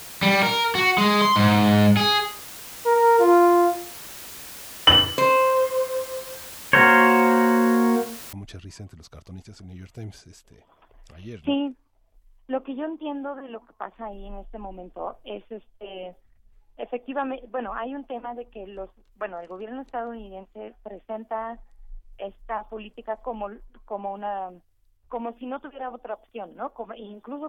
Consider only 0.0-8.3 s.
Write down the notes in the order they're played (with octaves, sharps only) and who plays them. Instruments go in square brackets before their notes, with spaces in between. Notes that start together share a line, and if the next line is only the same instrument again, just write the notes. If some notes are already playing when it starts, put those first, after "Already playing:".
[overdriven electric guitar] G3
A#4
F#4
G#3
C6
G#2
G#4
[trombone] A#4
F4
[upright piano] F#7
[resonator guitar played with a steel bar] C5
[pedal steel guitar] A#3 F#4 A#4 C5 C#5